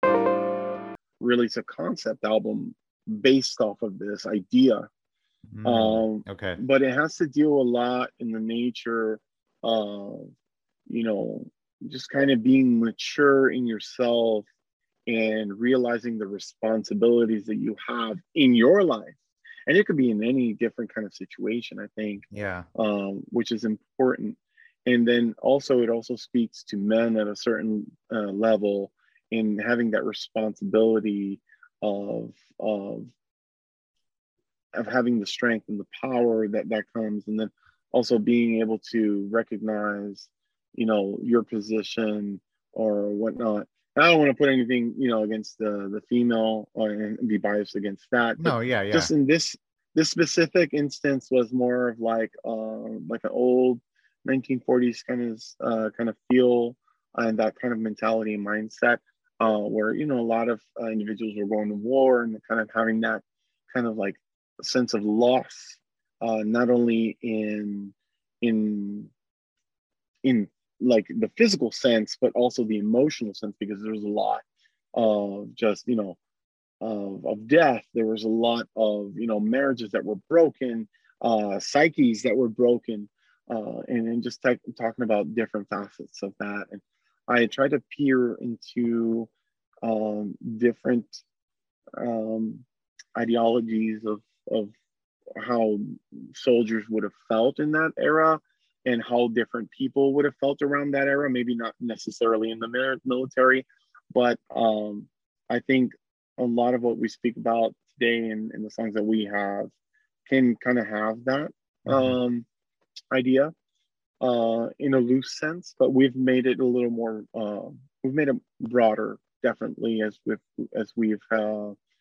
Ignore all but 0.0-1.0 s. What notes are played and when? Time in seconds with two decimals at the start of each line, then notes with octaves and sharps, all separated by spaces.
0.03 A2 G3 D4 F4 C5
0.14 A#4
0.26 C5